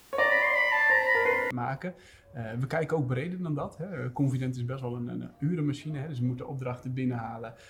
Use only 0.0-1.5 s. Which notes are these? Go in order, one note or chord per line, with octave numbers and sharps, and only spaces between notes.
C#5
D5 A#5
B5
C6
B5
A5
C5 A#5
B5
A#4
B4 C6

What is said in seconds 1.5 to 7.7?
maken. Uh, we kijken ook breder dan dat. Hè. Is best wel een, een urenmachine, hè. dus we moeten opdrachten binnenhalen